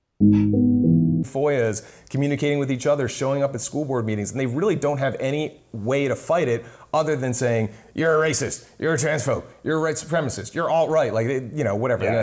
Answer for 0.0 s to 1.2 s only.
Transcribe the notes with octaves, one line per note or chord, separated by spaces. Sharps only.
G#1
B3
E3